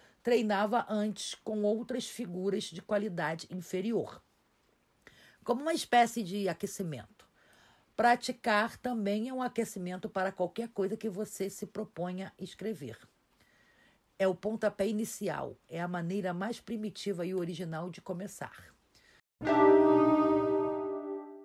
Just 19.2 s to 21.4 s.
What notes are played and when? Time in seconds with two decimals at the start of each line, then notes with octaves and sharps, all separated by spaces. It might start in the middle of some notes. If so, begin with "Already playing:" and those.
19.45 D4 D#4 G4 E5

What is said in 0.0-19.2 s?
treinava antes com outras figuras de qualidade inferior, como uma espécie de aquecimento. Praticar também é um aquecimento para qualquer coisa que você se proponha escrever. É o pontapé inicial, é a maneira mais primitiva e original de começar.